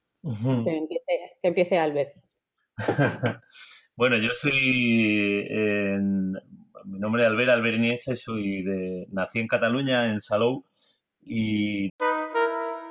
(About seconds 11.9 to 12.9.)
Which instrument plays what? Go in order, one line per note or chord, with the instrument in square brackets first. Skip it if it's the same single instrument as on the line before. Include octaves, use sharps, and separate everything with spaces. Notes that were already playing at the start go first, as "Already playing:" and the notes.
[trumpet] D#4 [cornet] B4
[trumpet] E4 [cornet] A#4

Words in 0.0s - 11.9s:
Que, empiece, que empiece Albert. bueno, yo soy. mi nombre es Albert Albert Iniesta y soy de. Nací en Cataluña, en Salou, y